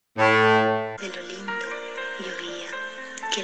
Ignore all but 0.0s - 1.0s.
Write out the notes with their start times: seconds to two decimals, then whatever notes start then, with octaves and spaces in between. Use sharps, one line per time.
0.18 A2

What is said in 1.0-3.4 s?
de lo lindo y oía que